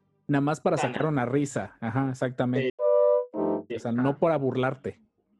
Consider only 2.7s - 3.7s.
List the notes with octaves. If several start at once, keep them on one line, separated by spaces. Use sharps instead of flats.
B4 D5
G2 F3 A3 D#4 G4 C5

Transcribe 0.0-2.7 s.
nada más para sacar una risa. Ajá, exactamente.